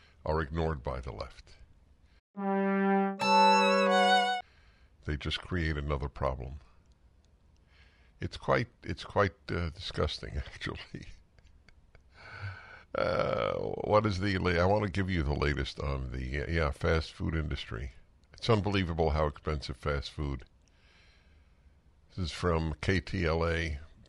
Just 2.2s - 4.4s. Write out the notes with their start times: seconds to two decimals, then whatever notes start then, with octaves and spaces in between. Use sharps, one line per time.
2.38 G3
3.21 G3 B4 C#5 A5 E6
3.89 F#5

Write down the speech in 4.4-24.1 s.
They just create another problem. It's quite it's quite uh, disgusting, actually. Uh, what is the? I want to give you the latest on the uh, yeah fast food industry. It's unbelievable how expensive fast food. This is from KTLA